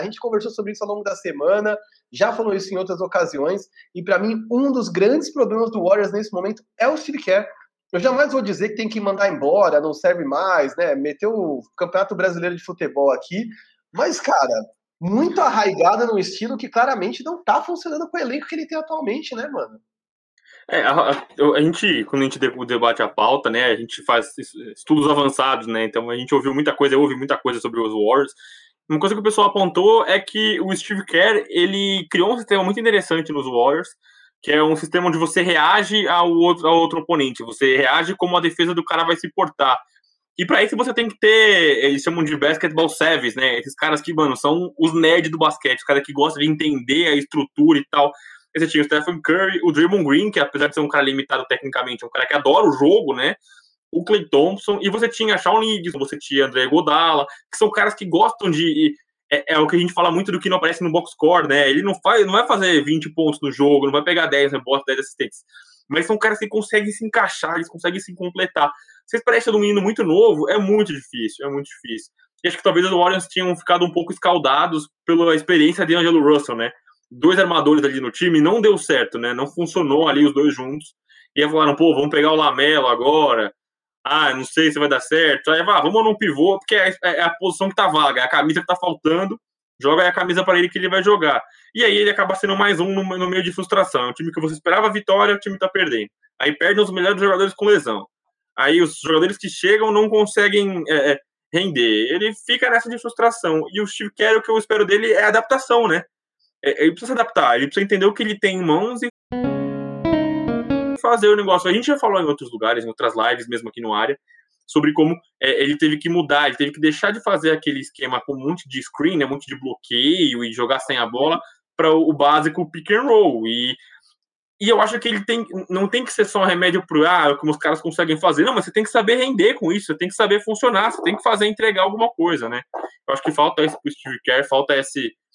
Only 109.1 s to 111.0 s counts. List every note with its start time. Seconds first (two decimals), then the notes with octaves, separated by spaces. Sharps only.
109.32 B3
109.44 C#3 G#3 C#4
110.05 E4
110.13 D#4
110.48 A#3
110.70 C#4